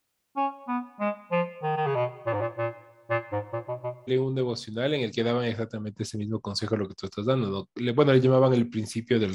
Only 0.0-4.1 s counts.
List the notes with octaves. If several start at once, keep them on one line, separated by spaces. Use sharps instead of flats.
C#4
B3
G#3
F3
D#3
D#3
C#3
B2
A#2
G#2
A#2
A#2
A#2
G#2
A#2
B2
B2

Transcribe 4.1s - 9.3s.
leí un devocional en el que daban exactamente ese mismo consejo, lo que tú estás dando. ¿no? Le- Bueno, le llamaban el principio del